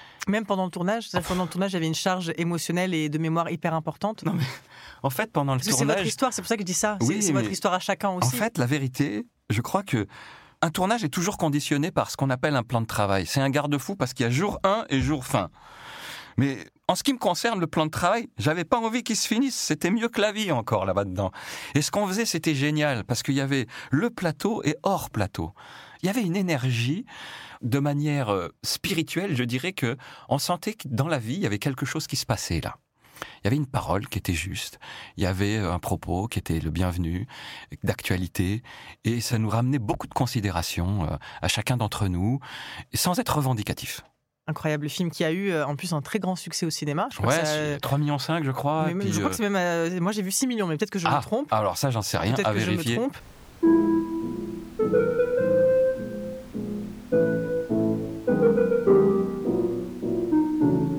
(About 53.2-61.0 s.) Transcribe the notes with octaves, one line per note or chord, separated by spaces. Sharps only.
A#2 F3 G#3 B3 E4
A#2 F3 G#3 B3
A2 E3 G3 B3 D#4 A4
B4
A#4
B4
A2 E3 G3 B3 D#4 C5
A#2 F3 G#3 B3
A#2 F3 G#3 B3
A2 E3 A3 C#4 E4 B4
A2 E3 A3 C#4 E4
F#2 D#3 G#3 B3 D#4 B4
A#4
B4
A#4
F#2 D#3 G#3 B3 D#4 G4
A#2 F#3 B3 E4
A#2 F#3 B3 E4
D#4
E2 C#3 F#3 A3 C#4 D4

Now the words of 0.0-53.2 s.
Même pendant le tournage, pendant le tournage, avait une charge émotionnelle et de mémoire hyper importante. Non, mais en fait, pendant le que c'est votre tournage, histoire, c'est pour ça que je dis ça. C'est- Oui, c'est votre histoire à chacun aussi. En fait, la vérité, je crois que un tournage est toujours conditionné par ce qu'on appelle un plan de travail. C'est un garde-fou parce qu'il y a jour 1 et jour fin. Mais en ce qui me concerne, le plan de travail, j'avais pas envie qu'il se finisse. C'était mieux que la vie encore là-bas dedans. Et ce qu'on faisait, c'était génial parce qu'il y avait le plateau et hors plateau. Il y avait une énergie de manière euh, spirituelle, je dirais que on sentait que dans la vie, il y avait quelque chose qui se passait là. Il y avait une parole qui était juste, il y avait un propos qui était le bienvenu, d'actualité, et ça nous ramenait beaucoup de considération euh, à chacun d'entre nous, sans être revendicatif. Incroyable film qui a eu euh, en plus un très grand succès au cinéma. Je crois Ouais, que ça- c'est 3 millions 5, je crois. mais puis, je crois euh, que c'est même. euh, moi, j'ai vu 6 millions, mais peut-être que je ah, me trompe. Alors ça, j'en sais rien, Peut-être que je me trompe.